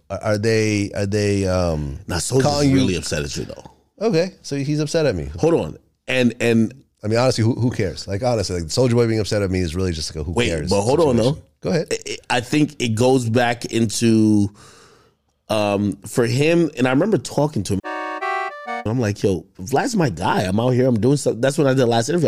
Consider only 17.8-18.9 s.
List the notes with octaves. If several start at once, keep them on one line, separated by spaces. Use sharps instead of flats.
D#4 F#4 C#5 D5
F#4 G4 E5 G5
D5
A#3 D5 F#5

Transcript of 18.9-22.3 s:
I'm like, yo, Vlad's my guy. I'm out here, I'm doing stuff. That's when I did the last interview.